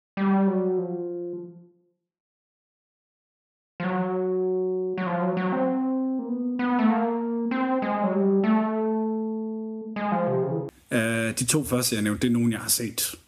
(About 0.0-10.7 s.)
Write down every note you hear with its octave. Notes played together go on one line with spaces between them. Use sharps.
G3
F#3
F3
F3
F#3
F#3
F3
F#3
F#3
C4
A#3
B3
B3
A3
A#3
C4
G#3
F#3
G3
A3
G#3
F3
C3
C#3
E3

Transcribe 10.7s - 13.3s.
de to første, jeg nævnte, det er nogen, jeg har set.